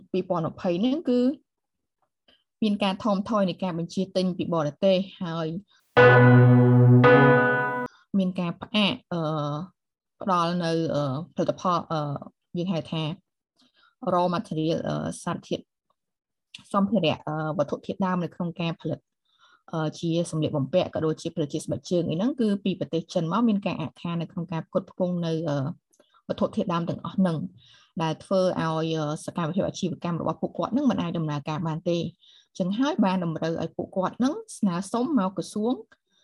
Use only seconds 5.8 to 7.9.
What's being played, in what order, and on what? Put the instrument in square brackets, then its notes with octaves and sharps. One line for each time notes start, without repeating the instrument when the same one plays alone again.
[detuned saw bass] B2 [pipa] G#3 B3
[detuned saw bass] B2
[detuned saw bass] C#3 [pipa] G#3 B3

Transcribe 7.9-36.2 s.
មានការផ្អាកអឺផ្ដល់នៅផលិតផលអឺយើងហៅថា raw material សារធាតុសម្ភារៈវត្ថុធាតុដើមនៅក្នុងការផលិតជាសម្លៀកបំពាក់ក៏ដូចជាប្រជាស្បែកជើងអីហ្នឹងគឺពីប្រទេសចិនមកមានការអាក់ខាននៅក្នុងការផ្គត់ផ្គង់នៅវត្ថុធាតុដើមទាំងអស់ហ្នឹងដែលធ្វើឲ្យសកម្មភាពអាជីវកម្មរបស់ពួកគាត់នឹងមិនអាចដំណើរការបានទេចឹងហើយបានតម្រូវឲ្យពួកគាត់នឹងស្នើសុំមកក្រសួង